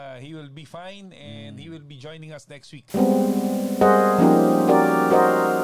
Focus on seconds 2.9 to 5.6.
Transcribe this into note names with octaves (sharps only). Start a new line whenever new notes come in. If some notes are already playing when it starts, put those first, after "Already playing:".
G3 G#3 B3 C4
G3 G#4 A#4 C5 D#5 F#5
F3 A#3 C#4 D#4 G4
C#4 F#4 G4 A#4 D5
F#4 A#4 C5 D#5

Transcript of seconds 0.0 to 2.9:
he will be fine and he will be joining us next week